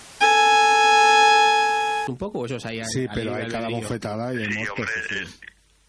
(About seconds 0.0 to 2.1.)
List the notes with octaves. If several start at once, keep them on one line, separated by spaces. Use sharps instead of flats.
A4 G#5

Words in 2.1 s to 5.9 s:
un poco? ¿O eso es ahí? Sí, pero hay cada bofetada y hay Sí, motos. hombre, sí.